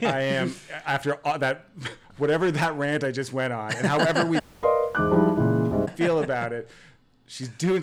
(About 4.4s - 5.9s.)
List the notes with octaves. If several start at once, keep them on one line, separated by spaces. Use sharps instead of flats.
A#4 B4 D5 D#5 F5 C6
E2 G#2 D6 F#6
F3 G3 G#3 D#4 E4
A#2 C#3 E3 G#3
C2 G#2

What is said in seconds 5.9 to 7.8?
feel about it, she's doing